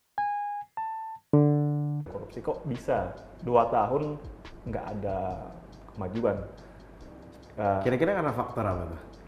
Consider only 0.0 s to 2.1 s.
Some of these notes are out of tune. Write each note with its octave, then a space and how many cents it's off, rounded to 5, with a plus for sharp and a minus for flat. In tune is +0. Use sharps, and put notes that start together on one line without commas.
G#5 -20
A5 +15
D3 +0